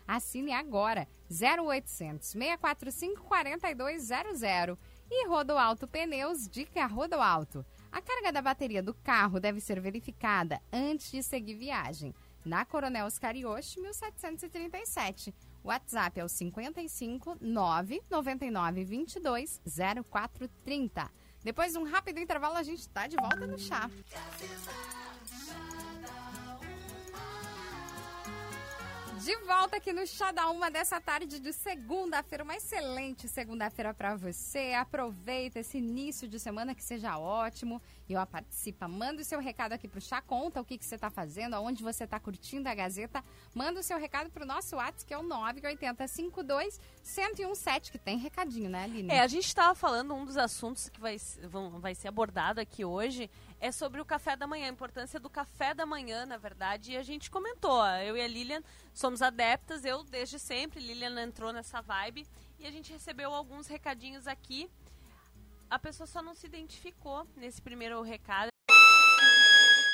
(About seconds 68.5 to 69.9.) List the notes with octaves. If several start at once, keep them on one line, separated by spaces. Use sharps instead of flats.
E6
G#6